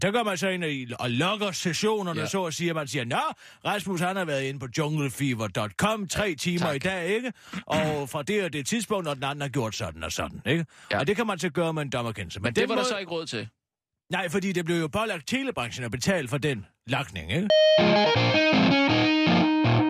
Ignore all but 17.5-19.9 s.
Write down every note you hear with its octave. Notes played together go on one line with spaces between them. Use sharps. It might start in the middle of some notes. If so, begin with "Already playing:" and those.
Already playing: D#5
F3 G#3
G#4
A#4
A#2 C5
D#4
F3 G#3 C4
C#4
A#2 D#4
F3 A#3
A#2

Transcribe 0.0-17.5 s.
Der går man så ind og, og logger sessionerne, Ja. så at sige, at man siger, Nå, Rasmus han har været inde på junglefever.com tre timer Tak. i dag, ikke? Og fra det og det tidspunkt, og den anden har gjort sådan og sådan, ikke? Ja. Og det kan man så gøre med en dommerkendelse. Men det den var der måde- så ikke råd til. Nej, fordi det blev jo pålagt telebranchen at betale for den lagning, ikke?